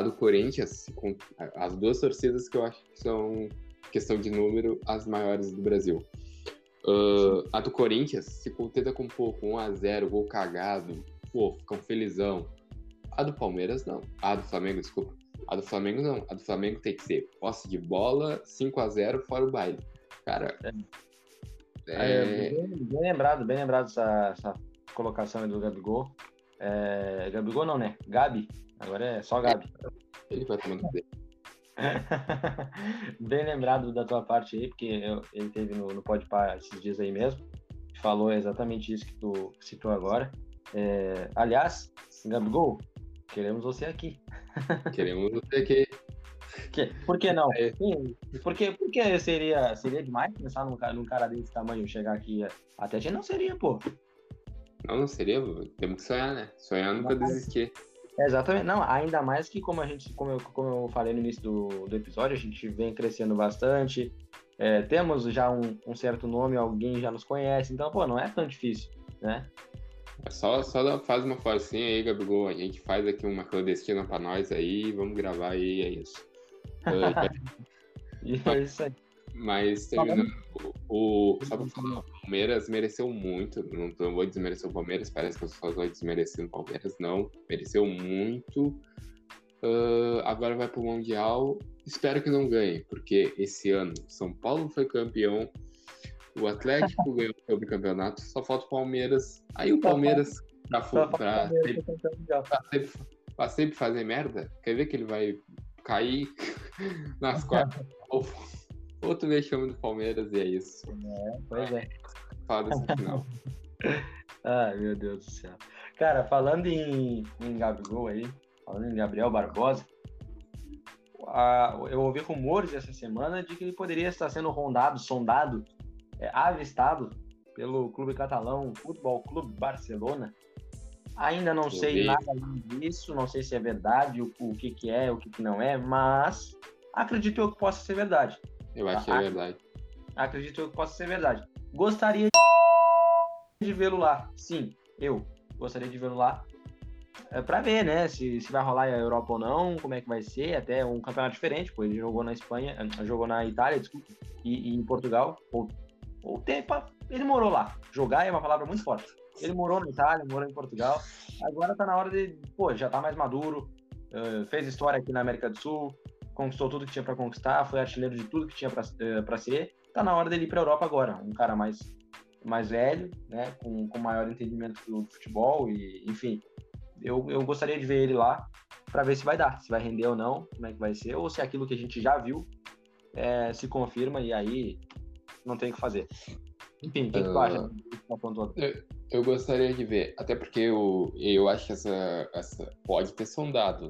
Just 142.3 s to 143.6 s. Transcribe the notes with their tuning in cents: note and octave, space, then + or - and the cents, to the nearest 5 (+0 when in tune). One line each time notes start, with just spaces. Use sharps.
E5 +45 B5 +5